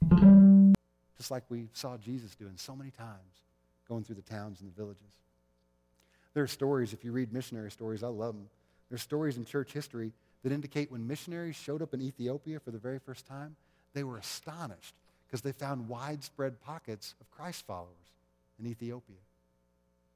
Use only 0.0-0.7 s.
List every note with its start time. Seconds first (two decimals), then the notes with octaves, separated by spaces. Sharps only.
0.02 E3
0.11 F3
0.22 G3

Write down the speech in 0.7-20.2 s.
just like we saw Jesus doing so many times, going through the towns and the villages. There are stories, if you read missionary stories, I love them. There are stories in church history that indicate when missionaries showed up in Ethiopia for the very first time, they were astonished because they found widespread pockets of Christ followers in Ethiopia.